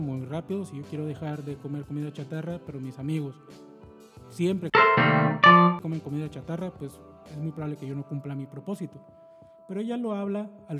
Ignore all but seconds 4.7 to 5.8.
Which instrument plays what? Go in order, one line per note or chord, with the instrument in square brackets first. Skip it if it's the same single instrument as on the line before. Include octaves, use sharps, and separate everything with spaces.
[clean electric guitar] A4 A#4 C5 E5
C3 D#3 G3 A3 A#3 C4
F3 D5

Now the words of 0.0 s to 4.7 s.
muy rápido. Si yo quiero dejar de comer comida chatarra, pero mis amigos siempre